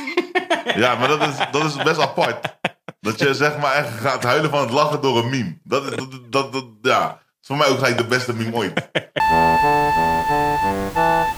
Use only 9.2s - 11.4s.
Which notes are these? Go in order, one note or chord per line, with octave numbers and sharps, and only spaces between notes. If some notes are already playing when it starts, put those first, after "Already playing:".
Already playing: A5
E2
D3
E2
D3
G2
E3 A5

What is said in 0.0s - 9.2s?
ja, maar dat is, dat is best apart. Dat je zeg maar echt gaat huilen van het lachen door een meme. Dat, dat, dat, dat, ja. Is voor mij ook gelijk de beste meme ooit.